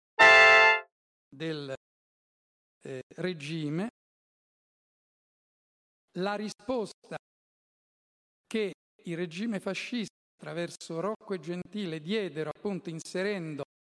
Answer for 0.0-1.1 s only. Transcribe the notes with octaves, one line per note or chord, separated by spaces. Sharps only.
G4 A4 C5 E5 F5 A5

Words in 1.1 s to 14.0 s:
del eh, regime, la risposta che il regime fascista attraverso Rocco e Gentile diedero appunto inserendo